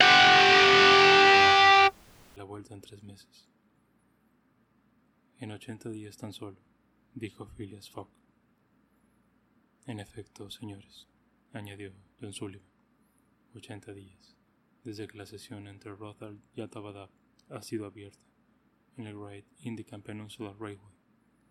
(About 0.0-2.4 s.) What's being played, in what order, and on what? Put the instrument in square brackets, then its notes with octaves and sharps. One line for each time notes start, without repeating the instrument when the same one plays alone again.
[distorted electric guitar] G4 F#5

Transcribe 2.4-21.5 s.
la vuelta en tres meses. En ochenta días tan solo, dijo Phileas Fogg. En efecto, señores, añadió John Sullivan, ochenta días, desde que la sesión entre Rothal y Atabadab ha sido abierta en el Great Indican Peninsula Railway,